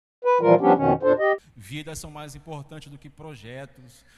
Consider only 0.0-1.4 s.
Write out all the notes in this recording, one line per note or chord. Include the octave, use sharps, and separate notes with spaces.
B4
A#2 E3 F3 G3 F4 A#4
F3 G3 B3 C#4 D4 G4
F2 B2 D#3 C#4
E2 A#2 D4 A4 C5
G4 D#5